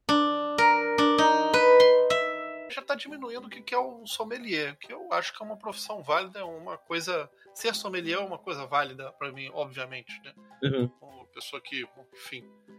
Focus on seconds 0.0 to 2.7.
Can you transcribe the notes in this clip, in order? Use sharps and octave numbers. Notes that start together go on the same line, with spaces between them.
D4
A#4
D4
D#4
B4
C6
E5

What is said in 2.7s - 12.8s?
já tá diminuindo o que que é um sommelier, que eu acho que é uma profissão válida, uma coisa. Ser sommelier é uma coisa válida pra mim, obviamente, né? Uhum. Uma pessoa que, enfim,